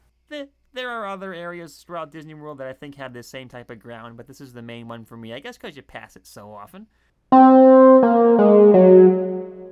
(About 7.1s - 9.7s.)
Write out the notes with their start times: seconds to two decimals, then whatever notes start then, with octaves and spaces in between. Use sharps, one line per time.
7.32 C4
8.03 A#3
8.39 G#3
8.74 F#3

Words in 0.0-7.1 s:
th- there are other areas throughout Disney World that I think have the same type of ground, but this is the main one for me. I guess because you pass it so often.